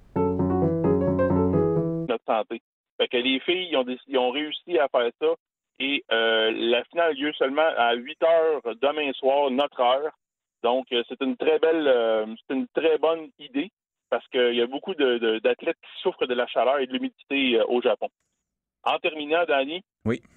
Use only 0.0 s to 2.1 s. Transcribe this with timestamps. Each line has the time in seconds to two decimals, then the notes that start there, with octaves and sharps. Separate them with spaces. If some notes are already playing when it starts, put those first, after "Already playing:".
0.16 F#2 A4
0.39 F#2
0.50 F#4
0.62 E3
0.84 F#2 G#4
1.01 C#5
1.07 F#2
1.19 C5
1.30 F#2
1.36 A4
1.53 E3 G#4
1.76 E3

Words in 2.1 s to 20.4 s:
notre santé. Fait que les filles ils ont réussi à faire ça et euh, la finale a lieu seulement à 8 heures demain soir, notre heure. Donc, euh, c'est une très belle, euh, c'est une très bonne idée parce qu'il y a beaucoup de- de- d'athlètes qui souffrent de la chaleur et de l'humidité euh, au Japon. En terminant, Danny, Oui.